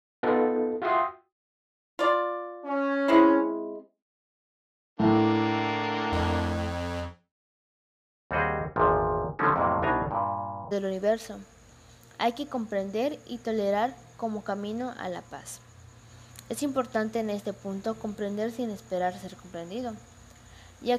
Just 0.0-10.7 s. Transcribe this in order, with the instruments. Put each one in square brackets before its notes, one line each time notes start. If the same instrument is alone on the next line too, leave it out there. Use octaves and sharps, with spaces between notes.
[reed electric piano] B3 D#4 F4 A4
F4 F#4 E5 G5 C6 D#6
[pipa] F4 D5
[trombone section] C#4
[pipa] G#3 C4 E4
[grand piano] A2 [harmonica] D3 A#3
[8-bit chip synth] F2
[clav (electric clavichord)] D#2 G3 C4 F#4 G#4 D#5
G#1 E2 A#2 F3
D3 F3 G3 A3 C#4 D#4
F2 A2 C3 F#3 A#3
C2 B2 D4 D#4 G#5 A#5
G2 A#2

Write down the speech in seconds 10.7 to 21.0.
del universo. Hay que comprender y tolerar como camino a la paz. Es importante en este punto comprender sin esperar ser comprendido. ya